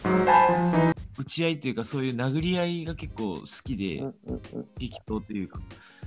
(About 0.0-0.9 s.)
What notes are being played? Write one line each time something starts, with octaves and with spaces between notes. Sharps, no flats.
G#2 F#3
C5 F#5 G#5 A5 B5
F3
E3 D#4